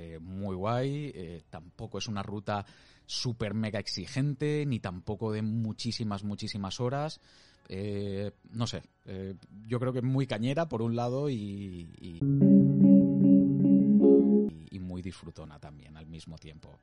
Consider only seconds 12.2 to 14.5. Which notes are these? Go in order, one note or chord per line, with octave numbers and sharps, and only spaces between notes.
C#3
G3 C#4
C#3
G3 C#4
C#3
G3 C#4
C#3
G3 C#4
G#3
C#4 F4 G#4
G#3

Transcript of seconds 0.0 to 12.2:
muy guay, tampoco es una ruta súper mega exigente, ni tampoco de muchísimas, muchísimas horas eh, no sé, eh, yo creo que muy cañera por un lado y,